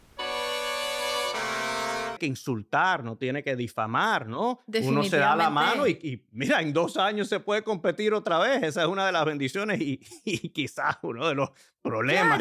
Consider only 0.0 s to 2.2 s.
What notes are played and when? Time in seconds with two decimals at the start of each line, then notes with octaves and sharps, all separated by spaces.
0.20 B3 D4 F#4 B4 C#5 D5
1.34 C3 A3 A#3